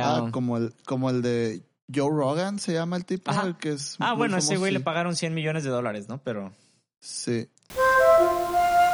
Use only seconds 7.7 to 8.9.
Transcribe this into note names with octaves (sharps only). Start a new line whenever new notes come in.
C5
E5
F4
F5